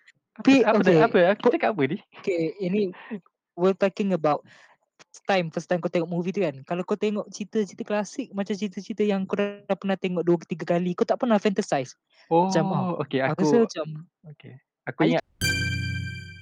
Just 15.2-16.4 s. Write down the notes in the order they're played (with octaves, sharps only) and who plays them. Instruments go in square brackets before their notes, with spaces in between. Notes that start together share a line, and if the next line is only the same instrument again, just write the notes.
[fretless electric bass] F#2 B2 E3 [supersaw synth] G6 D7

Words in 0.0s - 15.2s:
Apa, Tapi, apa, okay. apa? Kita cakap apa ni? okay, ini we're talking about first time first time kau tengok movie tu kan. Kalau kau tengok cerita-cerita klasik macam cerita-cerita yang kau dah pernah tengok dua tiga kali, kau tak pernah fantasize. Oh, Macam, ah, okay. Aku, rasa Aku, macam okay. Aku ah, ingat.